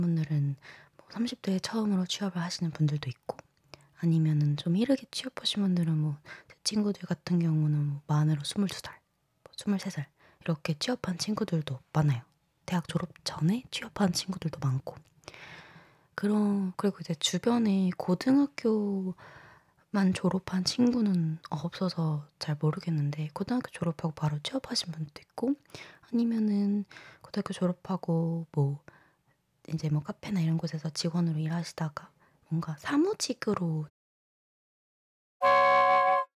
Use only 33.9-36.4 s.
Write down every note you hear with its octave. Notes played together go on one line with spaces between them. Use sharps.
C#5 F#5 C6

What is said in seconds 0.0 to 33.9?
분들은 뭐 30대에 처음으로 취업을 하시는 분들도 있고 아니면은 좀 이르게 취업하신 분들은 뭐제 친구들 같은 경우는 뭐 만으로 22살, 뭐 23살 이렇게 취업한 친구들도 많아요. 대학 졸업 전에 취업한 친구들도 많고 그런 그리고 이제 주변에 고등학교 만 졸업한 친구는 없어서 잘 모르겠는데 고등학교 졸업하고 바로 취업하신 분도 있고 아니면은 고등학교 졸업하고 뭐 이제 뭐 카페나 이런 곳에서 직원으로 일하시다가 뭔가 사무직으로